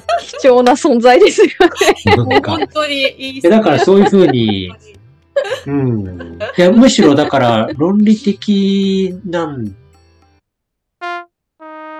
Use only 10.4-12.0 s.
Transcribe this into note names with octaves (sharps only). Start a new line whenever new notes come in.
F4
D#4